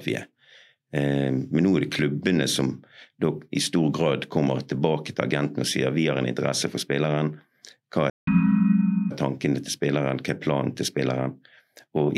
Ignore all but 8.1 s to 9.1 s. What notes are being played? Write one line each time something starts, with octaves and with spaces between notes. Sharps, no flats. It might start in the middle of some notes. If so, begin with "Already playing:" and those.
F3 F#3 G#3 C4 D#7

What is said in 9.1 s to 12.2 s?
er tankene til spilleren, hva er planen til spilleren? Og